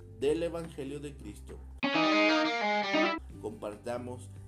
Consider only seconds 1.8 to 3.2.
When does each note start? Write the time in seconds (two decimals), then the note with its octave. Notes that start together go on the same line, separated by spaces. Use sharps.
1.84 C#4
1.94 E3 D#4
2.03 G3
2.11 G#3
2.28 A#3
2.45 A#3
2.61 G#3
2.83 G3
2.94 D#4
3.03 E4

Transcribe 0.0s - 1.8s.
del Evangelio de Cristo,